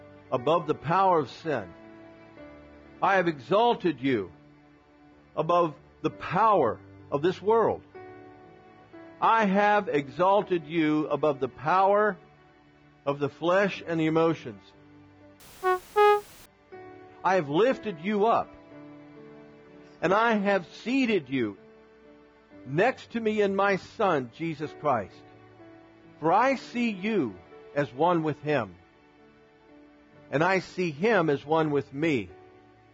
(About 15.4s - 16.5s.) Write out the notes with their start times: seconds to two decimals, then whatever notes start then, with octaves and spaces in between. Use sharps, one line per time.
15.64 F#4
15.96 G#4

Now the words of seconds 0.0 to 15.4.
above the power of sin. I have exalted you above the power of this world. I have exalted you above the power of the flesh and the emotions.